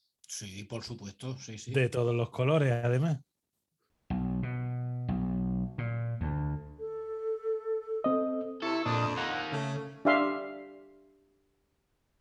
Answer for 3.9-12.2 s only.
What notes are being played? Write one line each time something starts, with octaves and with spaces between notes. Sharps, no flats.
B1
B2
B1
A#2
D2
A4
C4 D#5
C3 E4 A4 C#6
F2 A#2 D4 D#5
A#3 D#4 F#5
C#3 A3
D4 G4 E5 F5 C6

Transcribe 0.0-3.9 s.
Sí, por supuesto, sí, sí. De todos los colores, además.